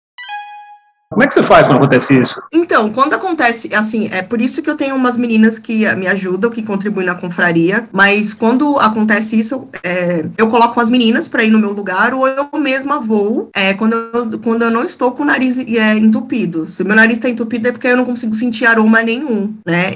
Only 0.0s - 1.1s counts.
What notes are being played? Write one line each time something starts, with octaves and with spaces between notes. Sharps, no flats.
B5
G6
G#5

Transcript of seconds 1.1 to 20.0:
Como é que você faz quando acontece isso? Então, quando acontece, assim, é por isso que eu tenho umas meninas que me ajudam, que contribuem na confraria, mas quando acontece isso, é, eu coloco as meninas para ir no meu lugar, ou eu mesma vou, é, quando, eu, quando eu não estou com o nariz é, entupido. Se meu nariz está entupido é porque eu não consigo sentir aroma nenhum, né?